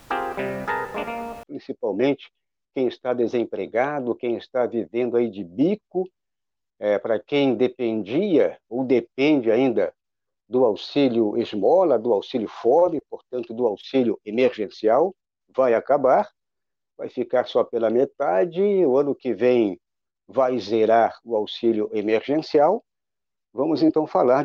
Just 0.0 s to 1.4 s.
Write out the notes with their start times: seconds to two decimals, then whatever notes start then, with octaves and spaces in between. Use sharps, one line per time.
0.10 C4 F4 G4 G#4 A#4
0.37 C3 G3
0.68 G#4 A#4 B4 A5 A#5
0.94 G#3 A#3 D4
1.07 A#3